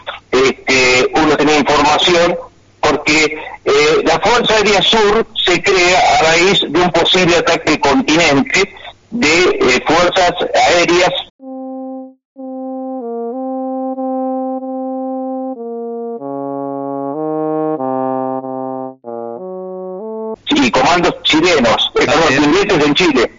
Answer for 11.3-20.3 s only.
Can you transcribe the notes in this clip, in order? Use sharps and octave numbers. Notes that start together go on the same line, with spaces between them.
C4
C4
A#3
C4
C4
C4
A#3
C#3
D#3
C3
C3
A#2
F#3
A3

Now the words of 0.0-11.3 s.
este, uno tiene información porque eh, la Fuerza Aérea Sur se crea a raíz de un posible ataque continente de eh, fuerzas aéreas